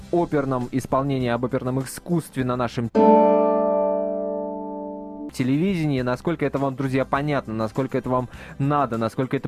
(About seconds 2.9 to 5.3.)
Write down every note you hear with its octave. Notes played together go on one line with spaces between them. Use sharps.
G3 A3 D4